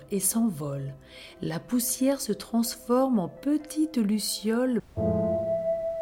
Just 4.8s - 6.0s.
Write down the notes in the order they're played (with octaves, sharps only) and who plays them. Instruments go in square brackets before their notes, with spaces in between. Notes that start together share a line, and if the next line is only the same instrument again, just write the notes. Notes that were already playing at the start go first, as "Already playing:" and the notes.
[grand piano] A2 F3 G#3 [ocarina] E5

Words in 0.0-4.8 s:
et s'envole. La poussière se transforme en petite luciole